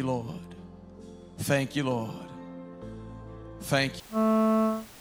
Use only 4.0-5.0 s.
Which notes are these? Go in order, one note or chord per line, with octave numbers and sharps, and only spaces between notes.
A3